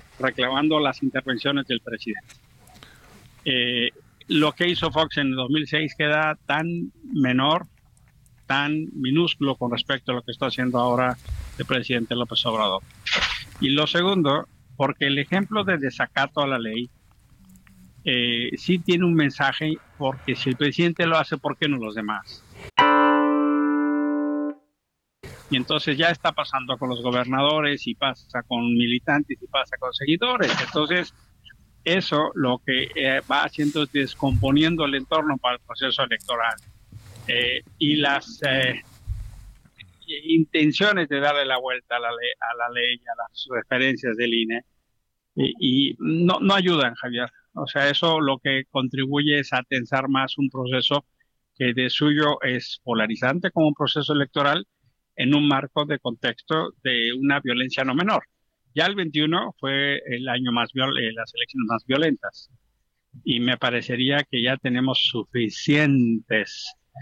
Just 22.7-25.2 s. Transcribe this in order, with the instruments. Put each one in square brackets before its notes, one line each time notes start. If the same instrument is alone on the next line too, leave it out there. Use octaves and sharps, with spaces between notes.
[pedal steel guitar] D4 A4 C5 G5 B5